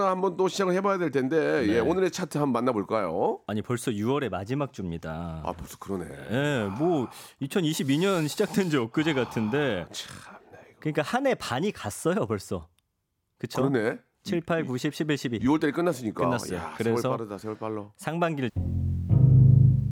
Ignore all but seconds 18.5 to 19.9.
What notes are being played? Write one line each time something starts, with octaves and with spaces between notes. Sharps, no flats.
F1
B1 G#2 C3 D#3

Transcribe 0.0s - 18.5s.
한번 또 시작을 해봐야 될 텐데, 네. 예, 오늘의 차트 한번 만나볼까요? 아니 벌써 6월의 마지막 주입니다. 아, 벌써 그러네. 예, 뭐 2022년 시작된 지 엊그제 같은데 아, 참나, 이거. 그러니까 한해 반이 갔어요 벌써. 그쵸? 그러네. 7, 8, 9, 10, 11, 12. 6월달이 끝났으니까. 끝났어요. 야, 그래서 세월 빠르다, 세월 빨라. 상반기를